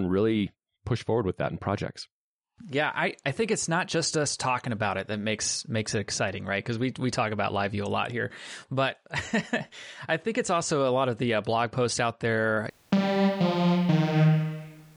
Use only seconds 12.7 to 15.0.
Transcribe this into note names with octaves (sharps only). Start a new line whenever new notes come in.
G3
F3
D#3